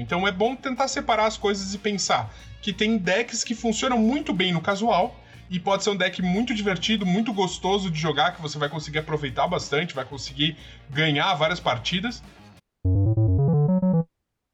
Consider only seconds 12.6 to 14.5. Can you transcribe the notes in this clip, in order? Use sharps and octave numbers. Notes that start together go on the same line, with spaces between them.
F#2
G2
A2
A2
F#2
C#3
E3
D3
F#3
F#3
E3